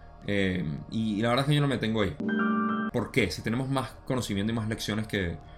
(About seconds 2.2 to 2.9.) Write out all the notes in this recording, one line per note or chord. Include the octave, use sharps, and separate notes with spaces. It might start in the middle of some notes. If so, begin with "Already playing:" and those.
Already playing: A2 G3 A#3 D4
G6
D6 F6
E6 G6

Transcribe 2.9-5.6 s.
¿Por qué? Si tenemos más conocimiento y más lecciones que,